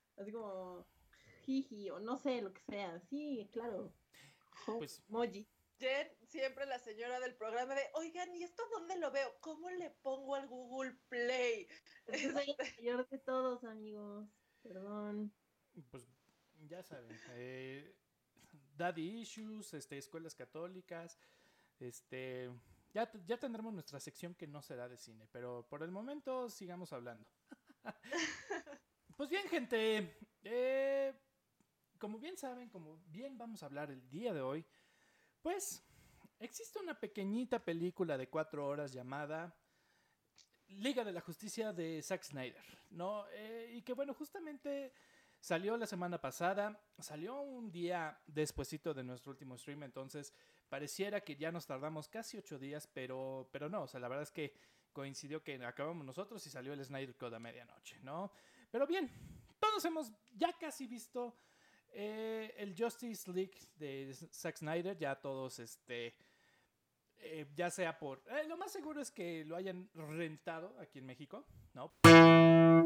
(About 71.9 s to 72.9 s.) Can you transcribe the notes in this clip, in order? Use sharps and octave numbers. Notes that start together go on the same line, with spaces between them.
E3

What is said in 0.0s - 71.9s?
Así como, jiji, o no sé, lo que sea. Sí, claro. Pues, Moji. Jen, siempre la señora del programa de, oigan, ¿y esto dónde lo veo? ¿Cómo le pongo al Google Play? Soy el mayor de todos, amigos. Perdón. Pues ya saben, eh, daddy issues, este, escuelas católicas, este, ya, ya tendremos nuestra sección que no será de cine, pero por el momento sigamos hablando. pues bien, gente, eh, como bien saben, como bien vamos a hablar el día de hoy, pues existe una pequeñita película de cuatro horas llamada Liga de la Justicia de Zack Snyder, ¿no? Eh, y que bueno, justamente salió la semana pasada, salió un día despuesito de nuestro último stream, entonces pareciera que ya nos tardamos casi ocho días, pero, pero no, o sea, la verdad es que coincidió que acabamos nosotros y salió el Snyder Code a medianoche, ¿no? Pero bien, todos hemos ya casi visto eh, el Justice League de Zack Snyder, ya todos, este eh, ya sea por... Eh, lo más seguro es que lo hayan rentado aquí en México, ¿no?